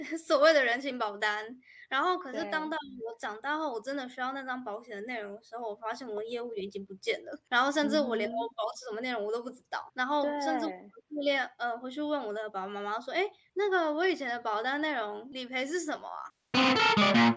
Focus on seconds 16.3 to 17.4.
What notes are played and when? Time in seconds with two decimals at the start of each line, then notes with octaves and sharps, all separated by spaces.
16.54 B3 C4
16.76 A4 A#4
16.97 G#3 D5
17.15 A#2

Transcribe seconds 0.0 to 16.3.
所谓的人情保单，然后可是当到我长大后，我真的需要那张保险的内容的时候，我发现我的业务员已经不见了，然后甚至我连我保是什么内容我都不知道，然后甚至我连呃回去问我的爸爸妈妈说，哎，那个我以前的保单内容理赔是什么啊？